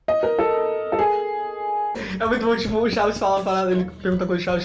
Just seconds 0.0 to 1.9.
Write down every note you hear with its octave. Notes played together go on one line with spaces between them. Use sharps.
D#5
A#4
A4
A4
G#4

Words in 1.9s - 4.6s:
É muito bom, tipo, o Chaves fala uma parada, ele pergunta coisa do Chaves, o